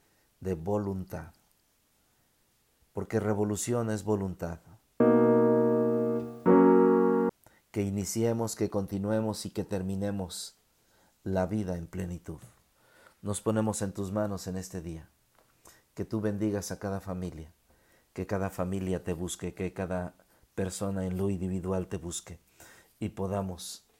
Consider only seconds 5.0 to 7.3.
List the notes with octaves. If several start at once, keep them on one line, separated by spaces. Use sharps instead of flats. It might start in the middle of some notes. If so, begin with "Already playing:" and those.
Already playing: B2 A#3 D#4
F#3 A#3 C#4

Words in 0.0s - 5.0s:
de voluntad, porque revolución es voluntad,